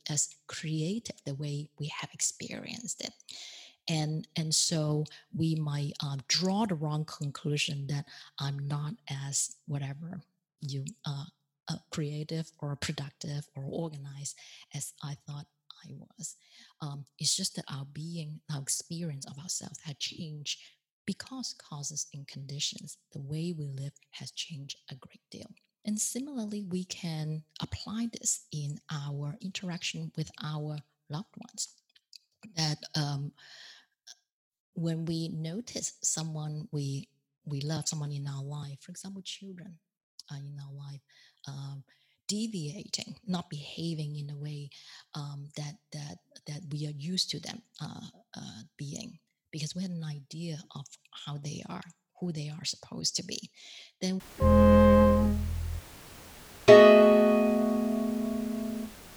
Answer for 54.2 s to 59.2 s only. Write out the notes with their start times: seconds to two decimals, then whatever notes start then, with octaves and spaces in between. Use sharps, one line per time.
54.42 E1 G#3 C5
56.68 A3 B3 F#4 G#4 D#5 E5